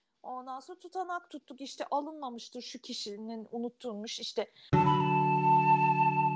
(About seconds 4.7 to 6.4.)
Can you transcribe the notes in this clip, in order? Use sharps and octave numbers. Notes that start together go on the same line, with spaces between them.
D3 F#3 A5
B5
B5
A5